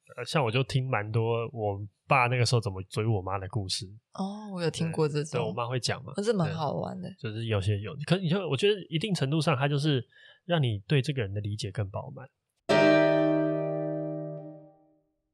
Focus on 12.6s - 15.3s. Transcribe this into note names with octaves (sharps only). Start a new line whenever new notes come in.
D#3 D#4 G4 D5 E5